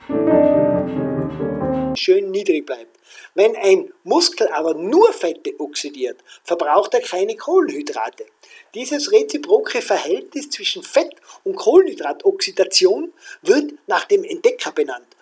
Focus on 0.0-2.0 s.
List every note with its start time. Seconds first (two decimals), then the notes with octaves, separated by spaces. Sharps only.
0.09 A2 E3 A3 D4
0.27 D#4
0.31 F2 D4
0.53 C3 D#3 G3
0.74 F2
0.96 C3 D#3 G#3 C#4
1.17 D#2
1.39 D3 G3 A#3 C#4
1.61 D#2 C4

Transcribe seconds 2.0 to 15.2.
schön niedrig bleibt. Wenn ein Muskel aber nur Fette oxidiert, verbraucht er keine Kohlenhydrate. Dieses reziproke Verhältnis zwischen Fett- und Kohlenhydratoxidation wird nach dem Entdecker benannt.